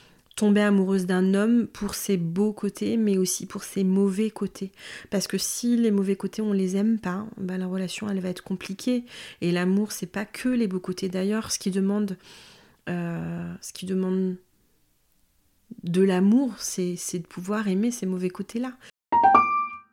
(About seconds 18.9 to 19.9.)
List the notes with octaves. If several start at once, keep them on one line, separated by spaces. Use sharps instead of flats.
A#5
G5
D6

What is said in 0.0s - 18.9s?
tomber amoureuse d'un homme pour ses beaux côtés, mais aussi pour ses mauvais côtés. Parce que si les mauvais côtés, on les aime pas, ben, la relation, elle va être compliquée. Et l'amour, c'est pas que les beaux côtés. D'ailleurs, ce qui demande... Euh, ce qui demande de l'amour, c'est de pouvoir aimer ces mauvais côtés-là.